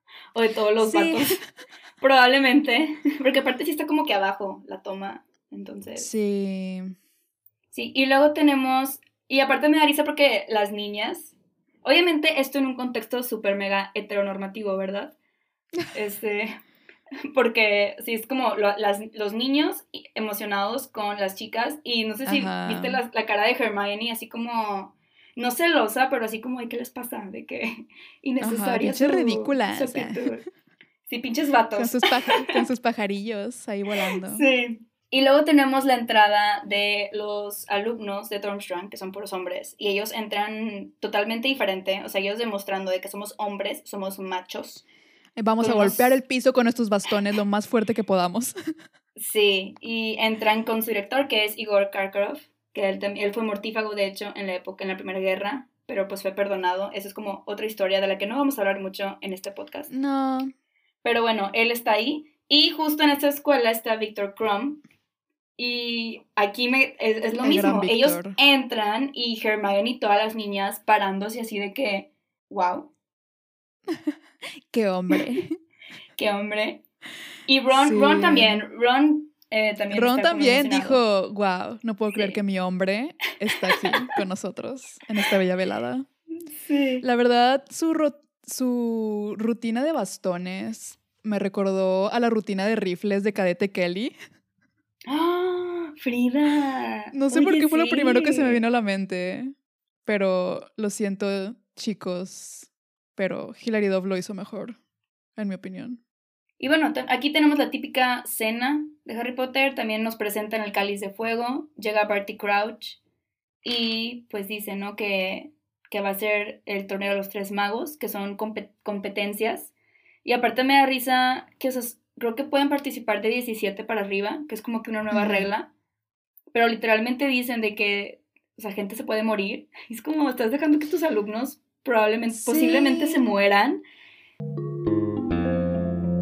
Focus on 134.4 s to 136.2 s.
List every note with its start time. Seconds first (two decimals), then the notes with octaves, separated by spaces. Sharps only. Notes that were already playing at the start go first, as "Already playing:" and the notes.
Already playing: D3 G#3
134.57 F4
134.87 G#2 E4
135.17 B3
135.31 F2
135.45 C5
135.74 G#3
136.04 F3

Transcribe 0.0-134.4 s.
o de todos los Sí. vatos. Probablemente. Porque aparte sí está como que abajo la toma. Entonces. sí. Sí, y luego tenemos, y aparte me da risa porque las niñas, obviamente esto en un contexto súper mega heteronormativo, ¿verdad? Este, porque sí, es como lo- las, los niños emocionados con las chicas, y no sé si Ajá. viste la, la cara de Hermione, así como, no celosa, pero así como, "Ay, ¿qué les pasa? De que innecesaria ridículas, su o sea. actitud". Sí, pinches vatos. Con sus, con sus pajarillos ahí volando. Sí. Y luego tenemos la entrada de los alumnos de Durmstrang, que son puros hombres, y ellos entran totalmente diferente, o sea, ellos demostrando de que somos hombres, somos machos. Eh, Vamos a golpear el piso con nuestros bastones lo más fuerte que podamos. Sí, y entran con su director, que es Igor Karkaroff, que él, él fue mortífago, de hecho, en la época, en la Primera Guerra, pero pues fue perdonado. Esa es como otra historia de la que no vamos a hablar mucho en este podcast. No. Pero bueno, él está ahí. Y justo en esta escuela está Victor Crumb. Y aquí me, es, es lo El mismo. Ellos entran y Hermione y todas las niñas parándose así de que, wow, Qué hombre. qué hombre. Y Ron, Sí. Ron también. Ron eh, también. Ron dijo, wow, no puedo creer que mi hombre está aquí con nosotros en esta bella velada. Sí. La verdad, su, su rutina de bastones me recordó a la rutina de rifles de Cadete Kelly. ¡Ah! Frida. No sé por qué fue lo primero que se me vino a la mente, pero lo siento, chicos, pero Hilary Duff lo hizo mejor, en mi opinión. Y bueno, aquí tenemos la típica cena de Harry Potter. También nos presentan el cáliz de fuego. Llega Barty Crouch y pues dice, ¿no? Que, que va a ser el torneo de los tres magos, que son compe- competencias. Y aparte me da risa que, o sea, creo que pueden participar de 17 para arriba, que es como que una nueva regla. Pero literalmente dicen de que, o sea, gente se puede morir. Y es como, estás dejando que tus alumnos probablemente, Sí. posiblemente se mueran.